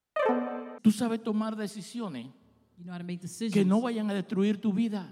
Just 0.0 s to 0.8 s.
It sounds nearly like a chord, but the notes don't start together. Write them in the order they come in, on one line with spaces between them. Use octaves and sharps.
D#5 D5 C5 A4 B3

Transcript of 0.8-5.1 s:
Tú sabes tomar decisiones You know how to make decisions que no vayan a destruir tu vida.